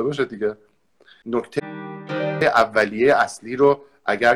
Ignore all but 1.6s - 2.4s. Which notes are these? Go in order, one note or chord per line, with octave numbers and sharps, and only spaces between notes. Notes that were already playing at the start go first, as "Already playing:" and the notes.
Already playing: D#3 G3 D4 G4
D#3 G3 D4 G4 C5
D5